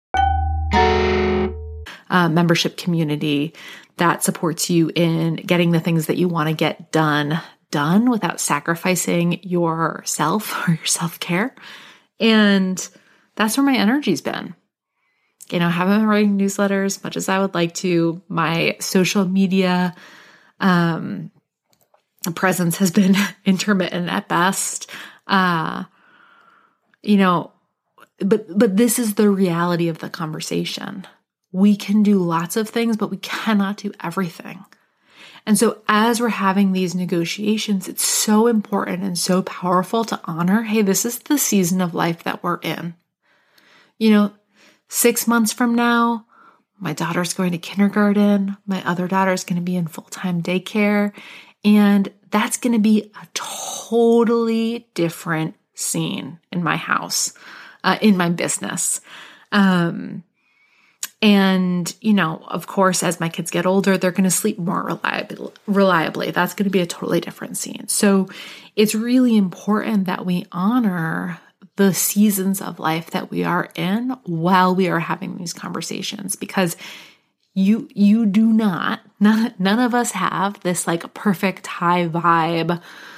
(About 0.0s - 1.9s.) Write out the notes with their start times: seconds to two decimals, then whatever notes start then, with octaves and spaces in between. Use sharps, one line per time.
0.14 D#2 G5
0.73 G#3 F#4 A4 F#5 A#5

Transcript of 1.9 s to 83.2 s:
uh, membership community that supports you in getting the things that you want to get done, done without sacrificing yourself or your self care. And that's where my energy's been. You know, I haven't been writing newsletters much as I would like to. My social media um, presence has been intermittent at best. Uh, you know, but but this is the reality of the conversation. We can do lots of things, but we cannot do everything. And so as we're having these negotiations, it's so important and so powerful to honor, hey, this is the season of life that we're in. You know, 6 months from now, my daughter's going to kindergarten. My other daughter's going to be in full time daycare. And that's going to be a totally different scene in my house, uh, in my business. Um, and, you know, of course, as my kids get older, they're going to sleep more reliably, reliably. That's going to be a totally different scene. So it's really important that we honor the seasons of life that we are in while we are having these conversations because you you do not none, none of us have this like perfect high vibe